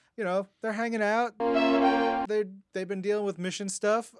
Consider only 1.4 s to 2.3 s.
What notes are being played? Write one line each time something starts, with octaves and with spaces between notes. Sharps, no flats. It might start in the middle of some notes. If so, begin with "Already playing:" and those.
Already playing: A#3 C#4 F4
E5
G5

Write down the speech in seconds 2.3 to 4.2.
They they've been dealing with mission stuff.